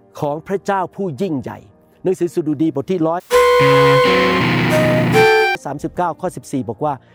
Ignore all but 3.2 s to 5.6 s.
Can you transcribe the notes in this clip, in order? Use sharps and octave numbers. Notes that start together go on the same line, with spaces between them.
B4 C6 C#6
C#3
F#3 C4
B2 D#3 F3
D#5
F#4 A4 G5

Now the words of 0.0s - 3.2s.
ของพระเจ้าผู้ยิ่งใหญ่หนังสือสดุดีบทที่